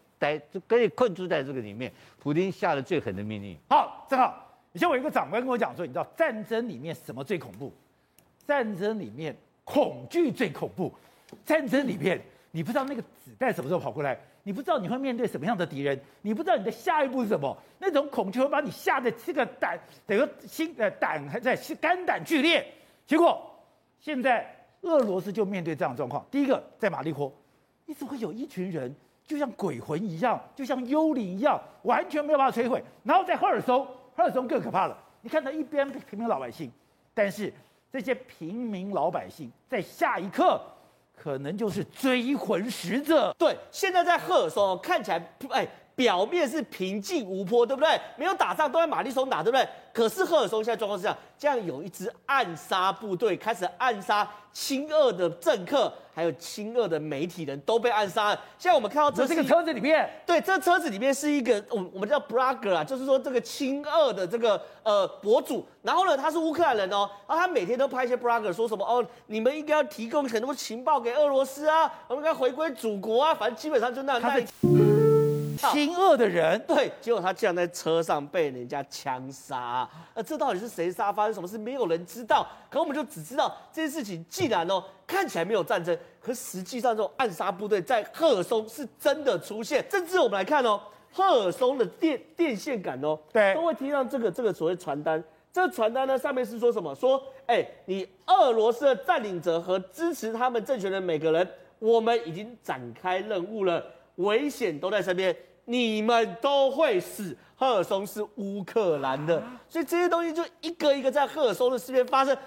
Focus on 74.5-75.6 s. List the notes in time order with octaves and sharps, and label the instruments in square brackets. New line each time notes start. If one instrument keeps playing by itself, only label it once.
[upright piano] D3 F3 A3 [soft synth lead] F4
[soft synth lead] G#4
A4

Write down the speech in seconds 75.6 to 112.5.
他是亲俄的人，对，结果他竟然在车上被人家枪杀。那这到底是谁杀？发生什么事？没有人知道。可我们就只知道这件事情，既然哦看起来没有战争。可实际上，这种暗杀部队在赫尔松是真的出现。甚至我们来看哦，赫尔松的电电线杆哦，对，都会贴上这个这个所谓传单。这个传单呢，上面是说什么？说，哎，你俄罗斯的占领者和支持他们政权的每个人，我们已经展开任务了，危险都在身边，你们都会死。赫尔松是乌克兰的，所以这些东西就一个一个在赫尔松的事件发生。